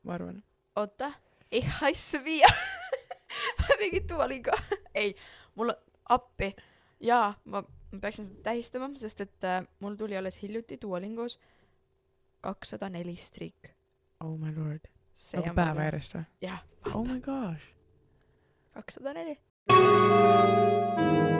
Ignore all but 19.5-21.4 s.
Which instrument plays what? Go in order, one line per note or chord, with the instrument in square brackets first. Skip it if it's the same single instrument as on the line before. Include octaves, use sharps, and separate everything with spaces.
[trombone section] A2 G3 [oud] F#4 [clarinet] G#4
[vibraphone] F5
[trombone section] E2 G#2 D#3 [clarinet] E4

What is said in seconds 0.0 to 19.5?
ma arvan. oota, ei haissa viia mingi Duolingo ei mul appi. Jaa ma ma peaksin seda tähistama sest et äh, mul tuli alles hiljuti Duolingos kakssada neli striik oh my lord. Nagu on päeva järjest või? Jah oh my gosh. kakssada neli.